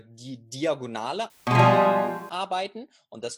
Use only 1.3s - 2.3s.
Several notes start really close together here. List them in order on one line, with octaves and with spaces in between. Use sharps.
B2 G#3 F3 G3